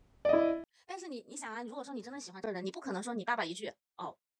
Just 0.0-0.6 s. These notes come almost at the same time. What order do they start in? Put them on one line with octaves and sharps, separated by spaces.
D5 D#5 E4